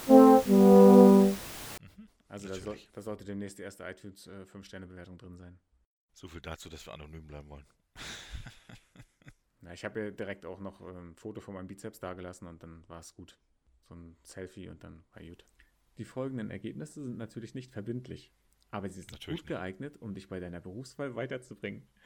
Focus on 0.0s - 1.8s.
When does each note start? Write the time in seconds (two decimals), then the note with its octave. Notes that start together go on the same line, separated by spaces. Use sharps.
0.08 A3 C4
0.47 G3 B3